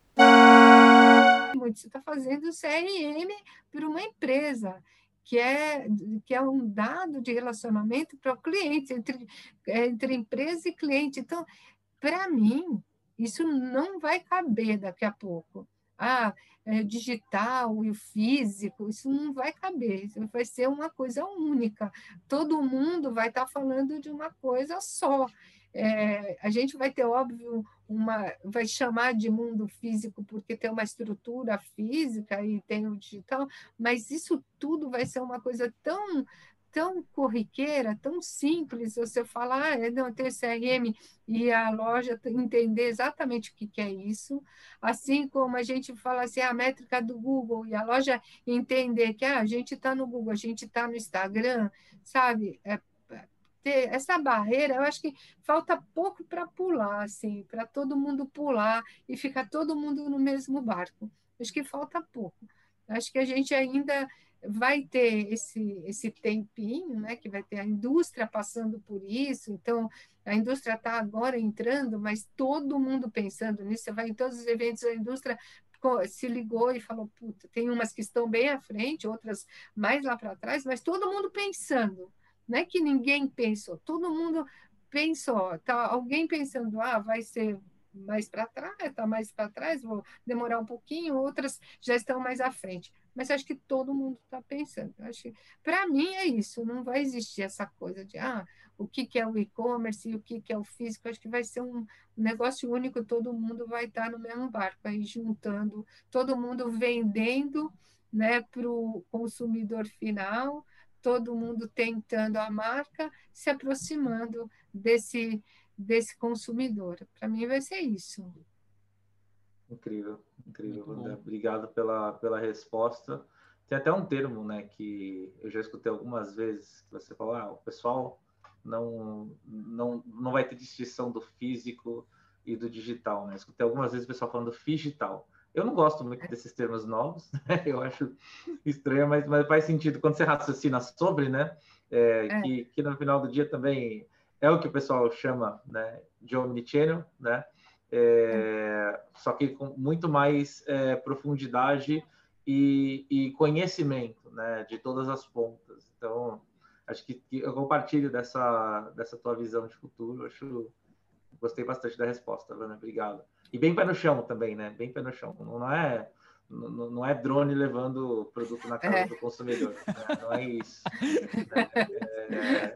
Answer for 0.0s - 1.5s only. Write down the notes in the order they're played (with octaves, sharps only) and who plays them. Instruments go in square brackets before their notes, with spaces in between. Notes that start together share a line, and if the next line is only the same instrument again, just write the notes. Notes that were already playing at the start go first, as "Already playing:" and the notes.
[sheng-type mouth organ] A#3 C#4 [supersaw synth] F#5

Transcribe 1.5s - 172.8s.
muito. Você está fazendo CRM para uma empresa que é, que é um dado de relacionamento para o cliente, entre, entre empresa e cliente. Então, para mim, isso não vai caber daqui a pouco. Ah, é, digital e o físico, isso não vai caber, isso vai ser uma coisa única. Todo mundo vai estar tá falando de uma coisa só. É, a gente vai ter, óbvio, uma, vai chamar de mundo físico porque tem uma estrutura física e tem o digital, mas isso tudo vai ser uma coisa tão tão corriqueira, tão simples, você falar, ah, não, tem CRM e a loja entender exatamente o que, que é isso, assim como a gente fala assim, a métrica do Google e a loja entender que ah, a gente está no Google, a gente está no Instagram, sabe? É, ter essa barreira, eu acho que falta pouco para pular, assim, para todo mundo pular e ficar todo mundo no mesmo barco. Acho que falta pouco. Acho que a gente ainda vai ter esse, esse tempinho, né, que vai ter a indústria passando por isso, então a indústria está agora entrando, mas todo mundo pensando nisso, você vai em todos os eventos, a indústria se ligou e falou, puta, tem umas que estão bem à frente, outras mais lá para trás, mas todo mundo pensando, não é que ninguém pensou, todo mundo pensou, tá alguém pensando, ah, vai ser mais para trás, está mais para trás, vou demorar um pouquinho, outras já estão mais à frente. Mas acho que todo mundo está pensando. Acho para mim é isso, não vai existir essa coisa de ah, o que, que é o e-commerce e o que, que é o físico. Acho que vai ser um negócio único, todo mundo vai estar no mesmo barco, aí juntando, todo mundo vendendo né, para o consumidor final, todo mundo tentando a marca, se aproximando desse, desse consumidor. Para mim vai ser isso. Incrível, incrível, Wanda. Obrigado pela, pela resposta. Tem até um termo, né, que eu já escutei algumas vezes, que você fala, ah, o pessoal não, não, não vai ter distinção do físico e do digital, né? Escutei algumas vezes o pessoal falando digital. Eu não gosto muito desses termos novos, né? eu acho estranho, mas, mas faz sentido quando você raciocina sobre, né? É, é. Que, que no final do dia também é o que o pessoal chama né, de omnichannel, né? É, só que com muito mais é, profundidade e, e, conhecimento, né? De todas as pontas. Então, acho que, que eu compartilho dessa, dessa tua visão de futuro. Acho gostei bastante da resposta, Vana. Obrigado. E bem pé no chão também, né? Bem pé no chão. Não é, não, não é drone levando produto na casa é. do consumidor. Né? Não é isso. É,